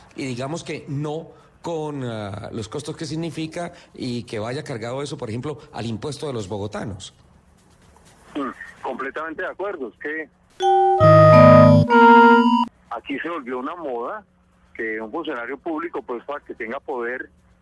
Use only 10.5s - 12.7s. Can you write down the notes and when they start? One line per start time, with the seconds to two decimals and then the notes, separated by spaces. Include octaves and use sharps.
10.60 F#4 G5
11.00 G#2 D#3 E4 D#5
11.32 A3 B3 D5
11.90 A#3 B3 A#4 A#5 B5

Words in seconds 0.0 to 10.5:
Y digamos que no con ah, los costos que significa y que vaya cargado eso, por ejemplo, al impuesto de los bogotanos. Completamente de acuerdo, es que